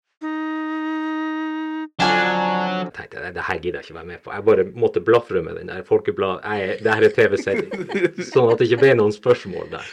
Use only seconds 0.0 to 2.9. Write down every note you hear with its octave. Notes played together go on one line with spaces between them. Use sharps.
D#4
F2 D3 F#3 C#4 D4 G#5